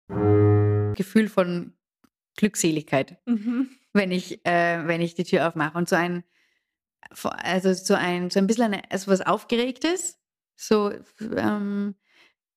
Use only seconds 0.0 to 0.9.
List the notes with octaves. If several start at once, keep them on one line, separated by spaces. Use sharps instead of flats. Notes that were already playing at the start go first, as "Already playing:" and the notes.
G#2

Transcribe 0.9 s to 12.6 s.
Gefühl von Glückseligkeit, mhm. wenn ich, äh, wenn ich die Tür aufmache. Und so ein, also so ein, so ein bisschen eine, also was Aufgeregtes, so, ähm,